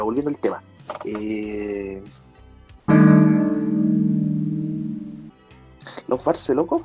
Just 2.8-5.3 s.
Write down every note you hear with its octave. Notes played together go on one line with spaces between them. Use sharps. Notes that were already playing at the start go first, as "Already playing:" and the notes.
D#3 G3 A3 D4 D#4